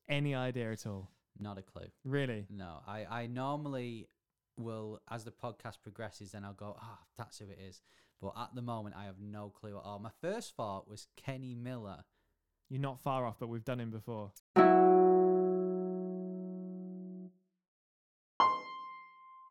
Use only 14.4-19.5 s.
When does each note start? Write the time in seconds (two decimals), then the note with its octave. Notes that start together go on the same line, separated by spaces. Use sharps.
14.56 F#3 E4
18.40 C6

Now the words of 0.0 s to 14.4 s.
Any idea at all? Not a clue. Really? No, I, I normally will, as the podcast progresses, then I'll go, ah, that's who it is. But at the moment, I have no clue at all. My first thought was Kenny Miller. You're not far off, but we've done him before.